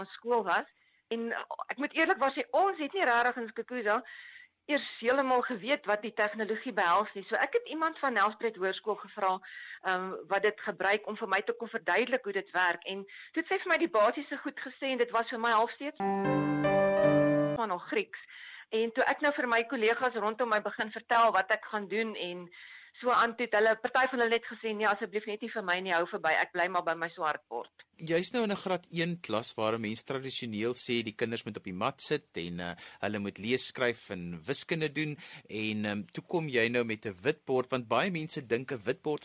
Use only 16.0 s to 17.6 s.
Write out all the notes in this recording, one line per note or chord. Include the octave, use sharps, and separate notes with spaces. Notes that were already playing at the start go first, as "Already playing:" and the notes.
Already playing: G3
D3 C5
G3 D5
D#5
D3 D5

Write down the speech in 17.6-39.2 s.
maar nog Grieks. En toe ek nou vir my kollegas rondom my begin vertel wat ek gaan doen en so aan toe hulle party van hulle net gesê nee asseblief net nie vir my nie hou verby ek bly maar by my swart bord. Jy's nou in 'n graad 1 klas waar mense tradisioneel sê die kinders moet op die mat sit en uh, hulle moet lees, skryf en wiskunde doen en um, toe kom jy nou met 'n witbord want baie mense dink 'n witbord